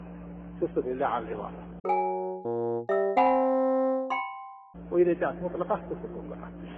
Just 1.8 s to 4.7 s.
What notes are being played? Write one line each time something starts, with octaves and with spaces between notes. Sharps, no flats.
F#3 A#4 G#5
A#2
G3 E5 E6
C4 F#5 G#5 B5
G5 B5 C6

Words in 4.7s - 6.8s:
وإذا جاءت مطلقة تثبت مطلقة.